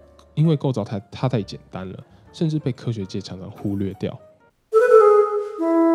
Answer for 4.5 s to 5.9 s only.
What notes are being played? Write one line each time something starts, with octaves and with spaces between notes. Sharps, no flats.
A4
B4
A4
G#4
E4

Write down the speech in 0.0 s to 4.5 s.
因为构造太它太简单了。甚至被科学界常常忽略掉。